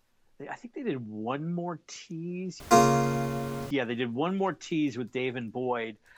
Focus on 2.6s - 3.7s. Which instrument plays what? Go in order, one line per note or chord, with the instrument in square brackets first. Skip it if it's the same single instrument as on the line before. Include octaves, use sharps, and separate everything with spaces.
[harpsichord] C#3 A#3 F4